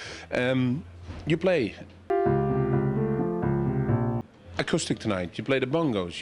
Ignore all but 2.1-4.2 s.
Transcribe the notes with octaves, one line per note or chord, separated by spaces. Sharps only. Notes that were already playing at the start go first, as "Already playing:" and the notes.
Already playing: F4 G4
C#2
C3
C#2
A3
F3
C#2
C3
A#1